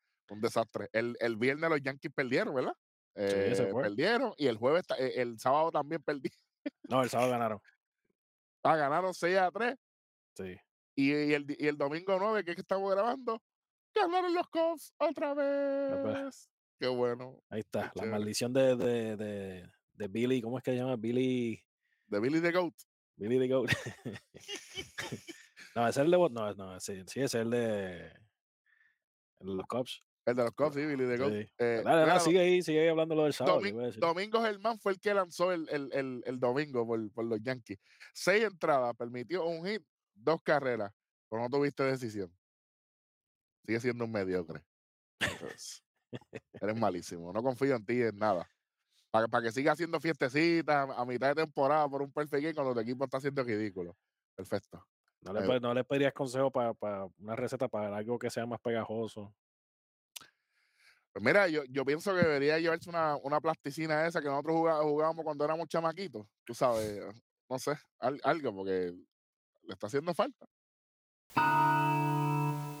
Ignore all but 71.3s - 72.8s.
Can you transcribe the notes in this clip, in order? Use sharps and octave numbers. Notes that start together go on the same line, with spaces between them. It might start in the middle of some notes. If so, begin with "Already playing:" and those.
D3 E4 A#5 D#6 F#6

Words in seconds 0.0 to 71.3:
Un desastre. El, el viernes los Yankees perdieron, ¿verdad? Eh, perdieron y el jueves, eh, el sábado también perdieron. No, el sábado ganaron. Ah, ganaron 6 a 3. Sí. Y, y el, y el domingo 9, que es que estamos grabando, ganaron los Cubs otra pues. vez. Qué bueno. Ahí está. Qué La chévere. maldición de, de, de, de Billy. ¿Cómo es que se llama? Billy. De Billy the Goat. Billy the Goat. no, ese es el de. No, no, sí, sí, ese es el de los Cubs. El de los Cubs, sí, Billy the Goat. Sí. Eh, dale, dale, sigue ahí, sigue ahí hablando lo del sábado. que Domi- iba a decir. Domingo Germán fue el que lanzó el, el, el, el domingo por, por los Yankees. Seis entradas, permitió un hit, dos carreras, pero no tuviste decisión. Sigue siendo un mediocre. Entonces, eres malísimo. No confío en ti en nada. Para, para que siga haciendo fiestecitas a, a mitad de temporada por un perfect game cuando tu equipo está haciendo ridículo. Perfecto. No le, Eh, no le pedirías consejo para una receta para algo que sea más pegajoso. Pues mira, yo, yo pienso que debería llevarse una, una plasticina esa que nosotros jugá- jugábamos cuando éramos chamaquitos. Tú sabes, no sé, al- algo, porque le está haciendo falta.